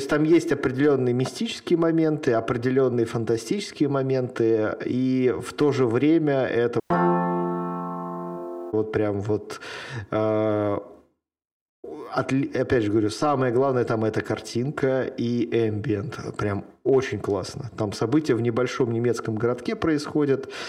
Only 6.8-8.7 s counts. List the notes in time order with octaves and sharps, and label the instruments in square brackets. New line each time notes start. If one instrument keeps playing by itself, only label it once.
[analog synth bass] F3 [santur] A3 C4 F4